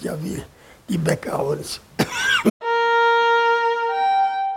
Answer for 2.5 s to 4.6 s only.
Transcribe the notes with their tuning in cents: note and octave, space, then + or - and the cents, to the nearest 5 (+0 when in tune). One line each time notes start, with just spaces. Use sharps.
A#4 +0
G5 -10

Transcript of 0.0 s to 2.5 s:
ja, wie die Bäcker uns